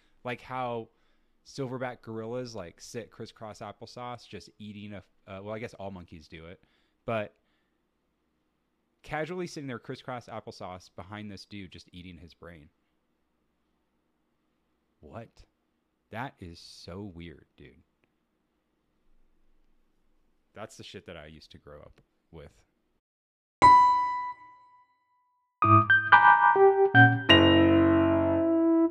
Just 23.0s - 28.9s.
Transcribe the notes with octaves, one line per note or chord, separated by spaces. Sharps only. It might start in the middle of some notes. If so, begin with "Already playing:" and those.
B5
G#2 E4 D6 D#6
G6
G#5 A#5 B5 D6 F#6 G6
G4
A#2 C#4 F#5 G6
F#1 E4 A#6 F7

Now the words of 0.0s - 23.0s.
like how silverback gorillas like sit crisscross applesauce, just eating a. Uh, well, I guess all monkeys do it, but casually sitting there crisscross applesauce behind this dude just eating his brain. What? That is so weird, dude. That's the shit that I used to grow up with.